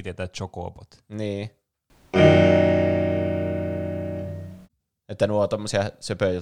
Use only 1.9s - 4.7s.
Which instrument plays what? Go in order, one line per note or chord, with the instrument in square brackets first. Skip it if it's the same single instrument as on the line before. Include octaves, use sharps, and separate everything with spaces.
[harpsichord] F#2 A#2 D#3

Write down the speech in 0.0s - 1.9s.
tietää Chocobot. Niin.